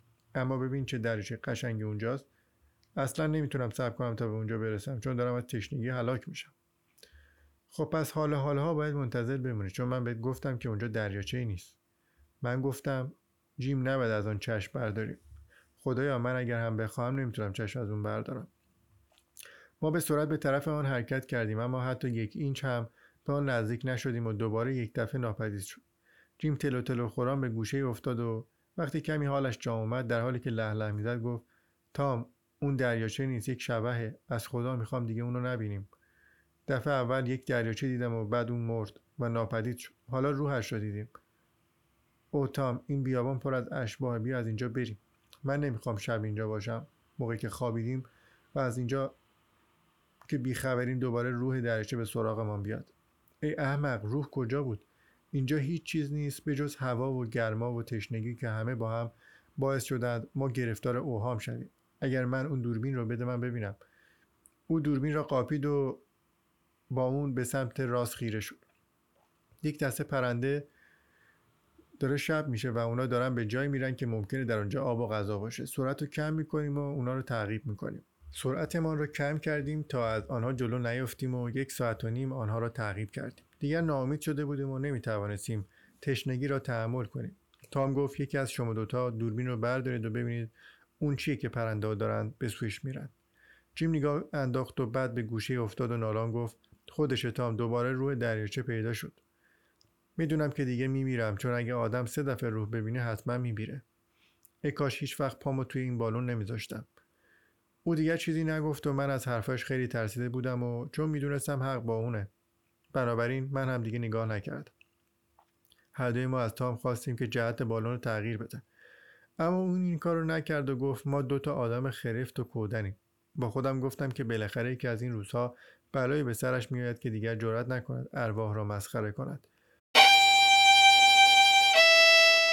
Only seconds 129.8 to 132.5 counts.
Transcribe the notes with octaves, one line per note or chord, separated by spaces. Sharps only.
G5
E5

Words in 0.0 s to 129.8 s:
اما ببین چه دریاچه قشنگی اونجاست. اصلا نمی‌تونم صبر کنم تا به اونجا برسم چون دارم از تشنگی هلاک میشم. خب پس حال حالها باید منتظر بمونی چون من بهت گفتم که اونجا دریاچه ای نیست. من گفتم جیم نباید از آن چشم برداریم. خدایا من اگر هم بخواهم نمی‌تونم چشم از اون بردارم. ما به سرعت به طرف آن حرکت کردیم اما حتی یک اینچ هم به آن نزدیک نشدیم و دوباره یک دفعه ناپدید شد. جیم تلو تلو خوران به گوشه افتاد و وقتی کمی حالش جا اومد در حالی که له له می‌زد گفت تام اون دریاچه نیست یک شبهه. از خدا می‌خوام دیگه اونو نبینیم. دفعه اول یک دریاچه دیدم و بعد اون مرد و ناپدید شد. حالا روحش رو دیدیم. او تام این بیابان پر از اشباه بیا از اینجا بریم. من نمی‌خوام شب اینجا باشم موقعی که خوابیدیم و از اینجا که بیخبریم دوباره روح دریاچه به سراغمان بیاد. ای احمق روح کجا بود؟ اینجا هیچ چیز نیست به جز هوا و گرما و تشنگی که همه با هم باعث شدند ما گرفتار اوهام شویم. اگر من اون دوربین رو بده من ببینم. او دوربین را قاپید و با اون به سمت راست خیره شد. یک دسته پرنده داره شب میشه و اونا دارن به جای میرن که ممکنه در اونجا آب و غذا باشه. سرعت رو کم می‌کنیم و اونا رو تعقیب می‌کنیم. سرعتمان رو کم کردیم تا از آنها جلو نیفتیم و یک ساعت و نیم آنها را تعقیب کردیم. دیگر ناامید شده بودیم و نمی‌توانستیم تشنگی را تحمل کنیم. تام گفت یکی از شما دوتا دوربین رو بردارید و ببینید اون چیه که پرنده دارن به سویش میرن. جیم نگاه انداخت و بعد به گوشه افتاد و نالان گفت خودش تام دوباره روح دریاچه پیدا شد. می‌دونم که دیگه میمیرم چون اگه آدم سه دفعه روح ببینه حتما میمیره. ای کاش هیچ وقت پامو توی این بالون نمیذاشتم. او دیگر چیزی نگفت و من از حرفش خیلی ترسیده بودم و چون می‌دونستم حق با اونه. بنابراین من هم دیگه نگاه نکردم هر دوی ما از تام خواستیم که جهت بالون رو تغییر بده. اما اون این کار رو نکرد و گفت ما دوتا آدم خرفت و کودنیم. با خودم گفتم که بالاخره یکی از این روزها بلایی به سرش میآید که دیگر جرأت نکند ارواح را مسخره کند.